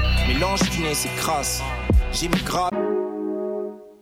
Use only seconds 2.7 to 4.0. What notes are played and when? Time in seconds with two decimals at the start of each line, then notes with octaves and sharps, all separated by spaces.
2.72 G#3 D#4 F#4 G#4